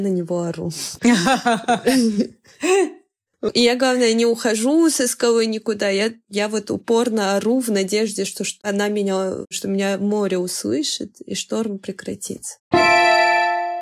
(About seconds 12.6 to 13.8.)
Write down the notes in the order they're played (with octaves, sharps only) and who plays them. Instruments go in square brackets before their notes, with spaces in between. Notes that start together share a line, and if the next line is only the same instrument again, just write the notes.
[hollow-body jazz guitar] F4 [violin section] E5 D7 [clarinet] A5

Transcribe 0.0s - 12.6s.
на него ору. И я, главное, не ухожу со скалы никуда. Я, я вот упорно ору в надежде, что она меня, что меня море услышит и шторм прекратится.